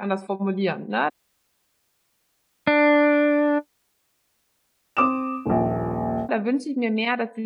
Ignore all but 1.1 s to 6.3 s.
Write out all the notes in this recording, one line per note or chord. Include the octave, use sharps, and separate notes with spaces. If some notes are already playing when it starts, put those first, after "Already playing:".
D4
C4 D6 D#6 E7
D#1 A#1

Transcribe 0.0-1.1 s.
anders formulieren. Ne?